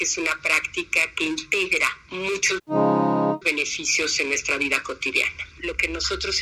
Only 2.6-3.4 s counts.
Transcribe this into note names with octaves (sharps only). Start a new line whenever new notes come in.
C#3 F3 G#3 D#4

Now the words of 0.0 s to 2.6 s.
es una práctica que integra muchos